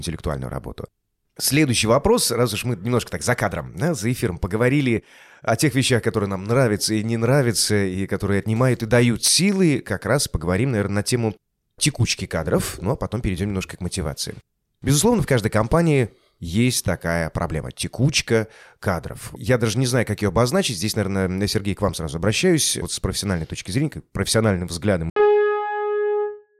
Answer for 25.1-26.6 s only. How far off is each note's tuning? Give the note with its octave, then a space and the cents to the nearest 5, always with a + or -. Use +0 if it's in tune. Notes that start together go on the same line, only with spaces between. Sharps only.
G#4 +5